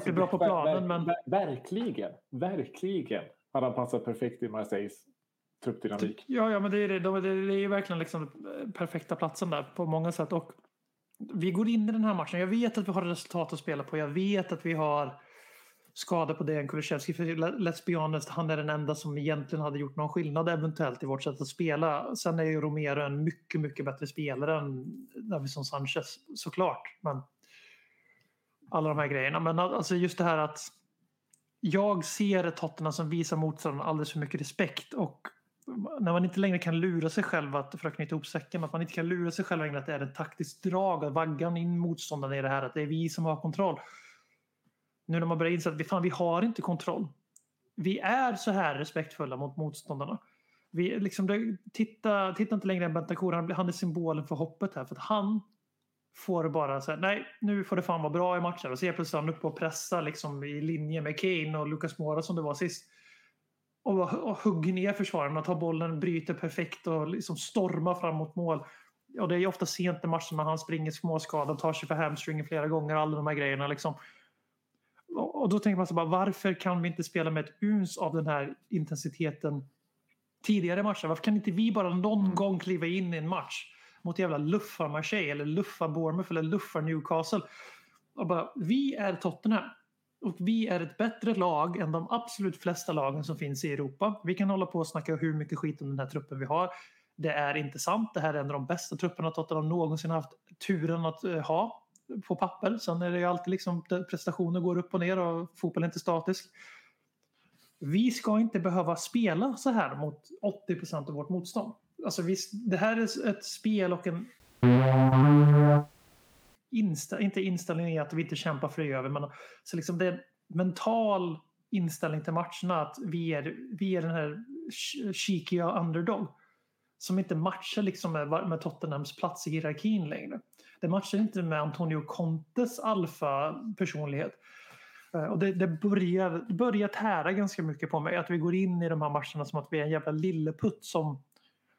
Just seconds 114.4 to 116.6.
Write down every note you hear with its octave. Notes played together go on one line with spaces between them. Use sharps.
B2
C3
C3
D3